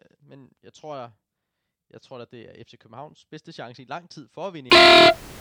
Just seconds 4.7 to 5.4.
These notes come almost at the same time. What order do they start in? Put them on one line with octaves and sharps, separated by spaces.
F4 E5 F5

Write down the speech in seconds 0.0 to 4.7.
men jeg tror, jeg, jeg tror at det er FC Københavns bedste chance i lang tid for at vinde